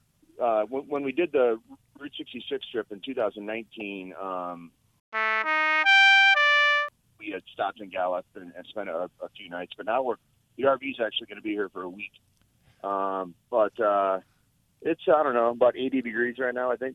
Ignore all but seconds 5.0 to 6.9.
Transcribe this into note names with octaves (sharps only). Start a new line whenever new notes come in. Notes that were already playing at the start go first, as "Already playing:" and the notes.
A3
D#4
G5
D5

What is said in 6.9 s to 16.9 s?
we had stopped in Gallup and, and spent a, a few nights. But now we're the RV's actually going to be here for a week. Um, but uh, it's I don't know about 80 degrees right now, I think.